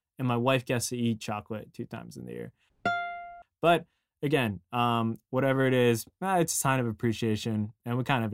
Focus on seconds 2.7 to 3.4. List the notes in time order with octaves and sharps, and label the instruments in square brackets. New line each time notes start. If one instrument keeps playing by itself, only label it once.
[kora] F5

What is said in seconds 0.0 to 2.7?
and my wife gets to eat chocolate two times in the year.